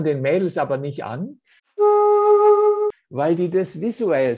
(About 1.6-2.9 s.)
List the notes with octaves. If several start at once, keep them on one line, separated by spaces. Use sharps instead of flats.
G#4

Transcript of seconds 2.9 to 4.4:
weil die das visuell,